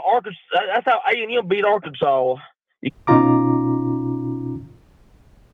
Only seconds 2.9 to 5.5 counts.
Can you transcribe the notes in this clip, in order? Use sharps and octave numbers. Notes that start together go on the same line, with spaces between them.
B2 C#4 D#4 F4 A#5 D6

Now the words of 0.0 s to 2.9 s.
Arkansas. That's how A and M beat Arkansas. You